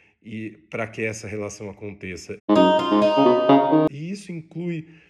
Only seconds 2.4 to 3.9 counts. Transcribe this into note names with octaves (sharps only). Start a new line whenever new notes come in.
G#2
F#2 D#4
F4
G#2
D#4
C#3
B2
C#3
D#3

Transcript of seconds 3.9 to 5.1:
E isso inclui